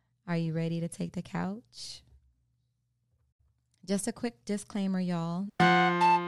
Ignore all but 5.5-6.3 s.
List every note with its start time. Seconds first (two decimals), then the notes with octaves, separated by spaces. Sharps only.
5.59 F3 F#5
6.00 A5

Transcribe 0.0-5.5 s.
are you ready to take the couch? Just a quick disclaimer, y'all.